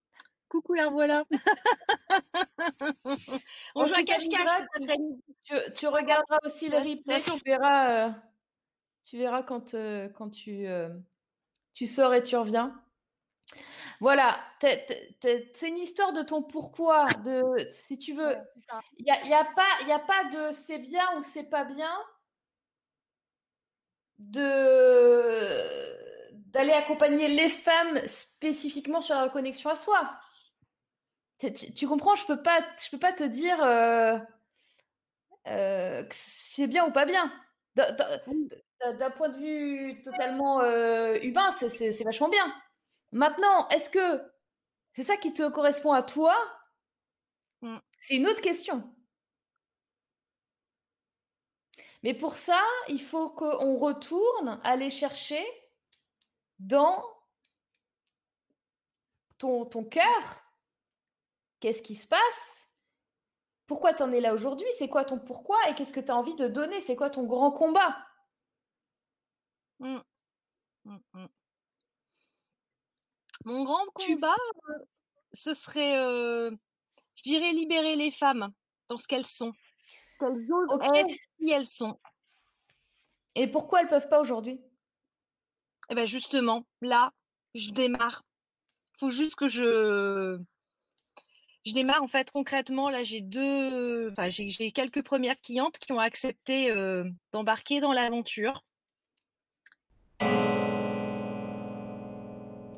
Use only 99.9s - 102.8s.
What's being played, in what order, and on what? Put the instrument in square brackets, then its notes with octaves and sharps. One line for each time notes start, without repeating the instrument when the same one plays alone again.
[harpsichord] B1 G#2 D3 C4 B5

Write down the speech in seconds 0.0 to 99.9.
Coucou, la voilà. On joue à cache-cache. Tu, regarderas aussi le replay, tu verras, euh, tu verras quand, euh, quand tu, euh, tu sors et tu reviens. Voilà, c'est une histoire de ton pourquoi, de si tu veux. Il n'y a, y a, pas, a pas de c'est bien ou c'est pas bien de d'aller accompagner les femmes spécifiquement sur la connexion à soi. Tu, comprends Je peux pas, je peux pas te dire euh, euh, que c'est bien ou pas bien. D'un point de vue totalement euh, humain, c'est vachement bien. Maintenant, est-ce que c'est ça qui te correspond à toi? Mm. C'est une autre question. Mais pour ça, il faut qu'on retourne aller chercher dans ton, ton cœur Qu'est-ce qui se passe? Pourquoi tu en es là aujourd'hui? C'est quoi ton pourquoi Et qu'est-ce que tu as envie de donner? C'est quoi ton grand combat? Mmh. Mmh, mmh. Mon grand combat, euh, ce serait, euh, je dirais, libérer les femmes dans ce qu'elles sont. Qu'elles osent qui elles sont. Et pourquoi elles ne peuvent pas aujourd'hui? Eh bien justement, là, je démarre. Il faut juste que je je démarre en fait concrètement. Là, j'ai deux, enfin, j'ai quelques premières clientes qui ont accepté euh, d'embarquer dans l'aventure.